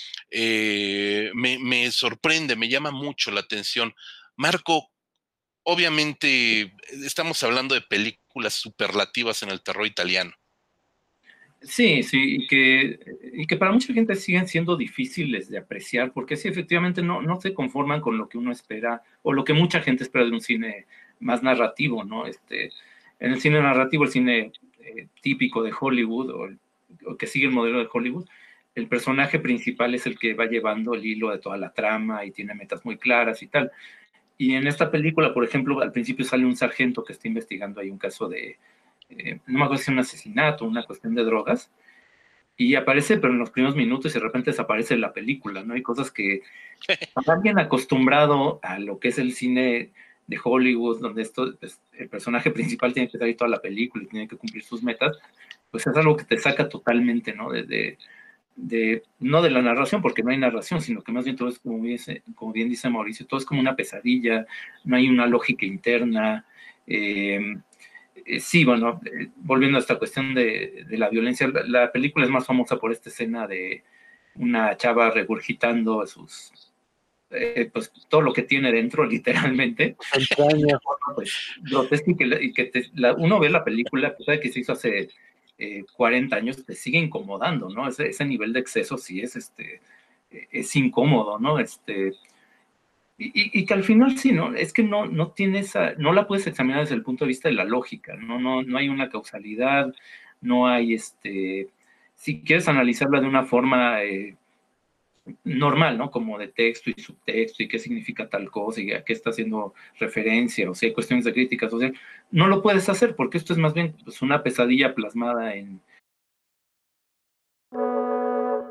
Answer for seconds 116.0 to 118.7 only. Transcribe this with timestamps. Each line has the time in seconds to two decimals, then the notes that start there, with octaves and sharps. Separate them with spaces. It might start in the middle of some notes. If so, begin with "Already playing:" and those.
117.74 B3 A4 C#5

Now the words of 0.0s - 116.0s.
eh, me, me, sorprende, me llama mucho la atención. Marco, obviamente estamos hablando de películas superlativas en el terror italiano. Sí, sí, y que, y que para mucha gente siguen siendo difíciles de apreciar, porque sí, efectivamente no, no se conforman con lo que uno espera, o lo que mucha gente espera de un cine más narrativo, ¿no? Este, en el cine narrativo, el cine eh, típico de Hollywood, o, o, que sigue el modelo de Hollywood, el personaje principal es el que va llevando el hilo de toda la trama y tiene metas muy claras y tal. Y en esta película, por ejemplo, al principio sale un sargento que está investigando ahí un caso de, eh, no me acuerdo si es un asesinato, una cuestión de drogas, y aparece, pero en los primeros minutos y de repente desaparece la película, ¿no? Hay cosas que para alguien acostumbrado a lo que es el cine de Hollywood, donde esto, pues, el personaje principal tiene que salir toda la película y tiene que cumplir sus metas, pues es algo que te saca totalmente, ¿no? De, de, no de la narración, porque no hay narración, sino que más bien todo es, como, dice, como bien dice Mauricio, todo es como una pesadilla, no hay una lógica interna. Eh, eh, sí, bueno, eh, volviendo a esta cuestión de, la violencia, la, película es más famosa por esta escena de una chava regurgitando sus, pues todo lo que tiene dentro, literalmente. pues, y que, uno ve la película, pues, que se hizo hace 40 eh, años te sigue incomodando, ¿no? Ese, ese nivel de exceso sí es, este, es incómodo, ¿no? Este, y, y, que al final sí, ¿no? Es que no, no tienes, no la puedes examinar desde el punto de vista de la lógica, ¿no? No, no hay una causalidad, no hay, este, si quieres analizarla de una forma eh, normal, ¿no? Como de texto y subtexto y qué significa tal cosa y a qué está haciendo referencia, o sea, cuestiones de crítica social, no lo puedes hacer porque esto es más bien pues, una pesadilla plasmada en,